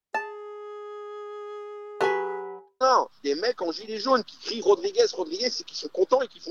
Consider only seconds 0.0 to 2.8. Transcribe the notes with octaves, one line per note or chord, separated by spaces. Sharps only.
G#4 A5
F#3 G4 A4 B4 G#5 B6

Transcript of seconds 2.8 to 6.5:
non. Des mecs en gilet jaune qui crient Rodriguez, Rodriguez, c'est qui sont contents et qui font